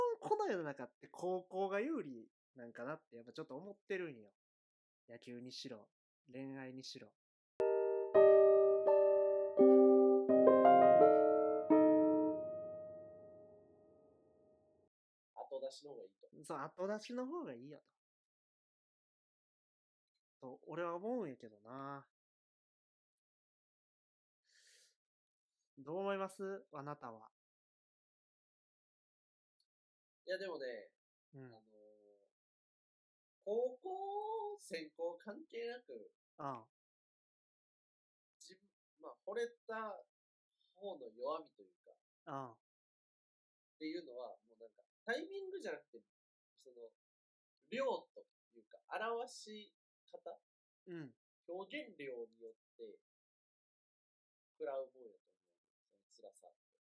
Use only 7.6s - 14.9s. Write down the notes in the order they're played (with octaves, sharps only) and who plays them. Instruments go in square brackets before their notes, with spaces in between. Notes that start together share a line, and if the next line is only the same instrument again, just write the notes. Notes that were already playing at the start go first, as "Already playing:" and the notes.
Already playing: [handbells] G4 A#4 D#5 A5
[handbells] G4 D5 A5 [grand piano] D#5
[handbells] G4 D5 A5
C4 G4 D5
[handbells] C4 G4 D5 [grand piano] D#5
[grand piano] C5
F5
D#5
[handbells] D#4 A4 D5 F5
[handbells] D#4 A4 [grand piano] D#5